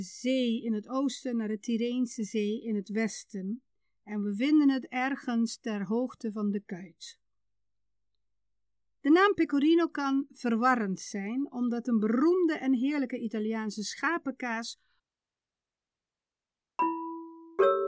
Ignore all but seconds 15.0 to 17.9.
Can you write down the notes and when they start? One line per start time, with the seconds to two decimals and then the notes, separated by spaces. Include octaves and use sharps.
16.79 E4 B5
17.59 G4 A4 A#4 C#5 E6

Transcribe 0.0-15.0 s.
Zee in het oosten naar de Tyreense Zee in het westen. En we vinden het ergens ter hoogte van de kuit. De naam Pecorino kan verwarrend zijn, omdat een beroemde en heerlijke Italiaanse schapenkaas